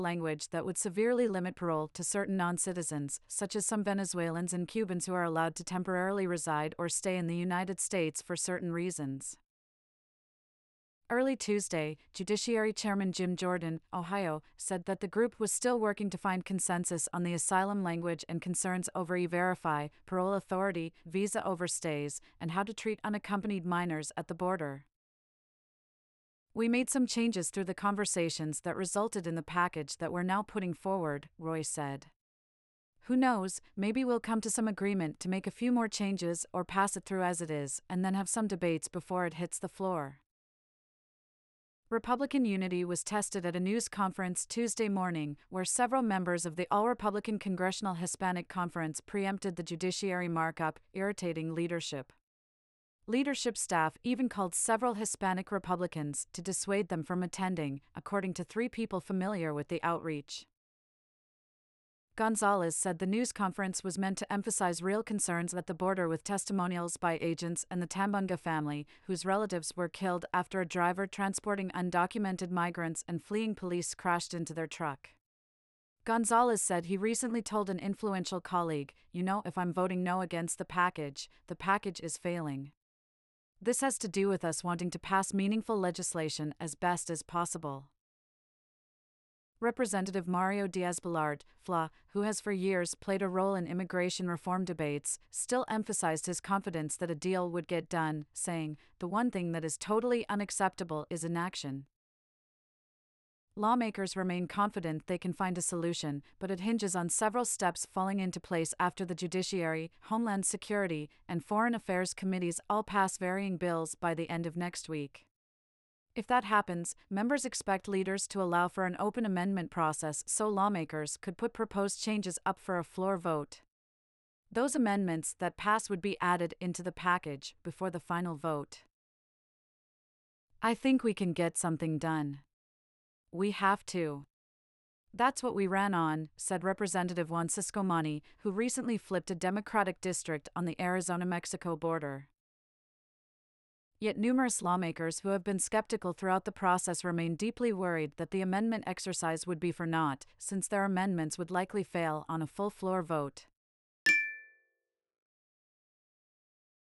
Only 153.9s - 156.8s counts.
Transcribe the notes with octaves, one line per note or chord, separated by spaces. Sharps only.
A6 D7